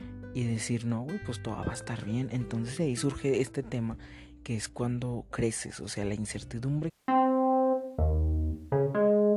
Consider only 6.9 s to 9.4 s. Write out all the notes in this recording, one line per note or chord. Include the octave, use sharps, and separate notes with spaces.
C4
D#2
C#3
G#3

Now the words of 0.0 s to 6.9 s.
y decir, no, güey, pues todo va a estar bien. Entonces ahí surge este tema que es cuando creces, o sea, la incertidumbre